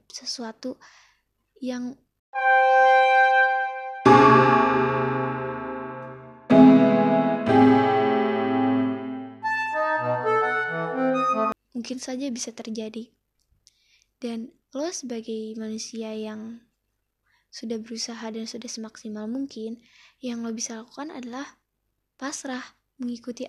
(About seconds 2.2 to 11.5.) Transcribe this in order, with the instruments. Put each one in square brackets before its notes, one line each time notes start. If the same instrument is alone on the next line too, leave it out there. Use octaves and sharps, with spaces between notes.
[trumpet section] C5 G5
[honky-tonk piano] D#2 C3 G#4 C#6 D6
C3 E3 G#3 A3 B3
A2 C3 G4 G#4
[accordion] A5
D#4
B2
A4
F#5
E3
C4
D#6
A3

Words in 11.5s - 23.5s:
mungkin saja bisa terjadi. Dan lo sebagai manusia yang sudah berusaha dan sudah semaksimal mungkin, yang lo bisa lakukan adalah pasrah, mengikuti